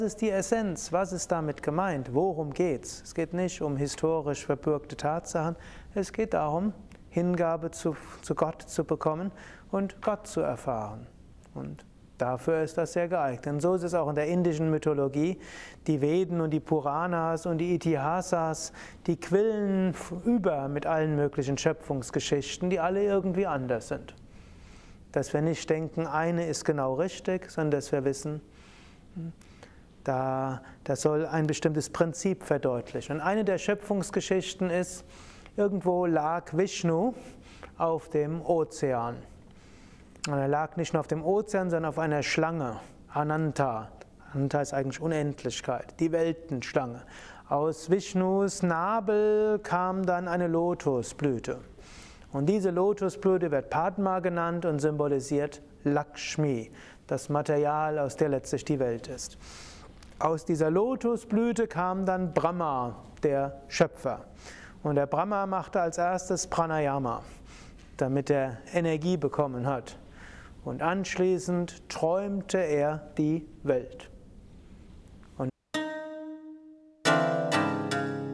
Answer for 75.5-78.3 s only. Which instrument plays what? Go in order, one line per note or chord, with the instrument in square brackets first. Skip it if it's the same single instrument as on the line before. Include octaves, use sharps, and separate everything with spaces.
[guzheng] D#4
D3 E3 C4 D4 F4
G#2 C#3 G4 A5 B5
C#3